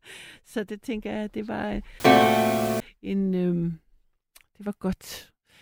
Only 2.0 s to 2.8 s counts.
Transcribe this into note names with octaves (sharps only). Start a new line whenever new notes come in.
A#2 A3 C4 F#4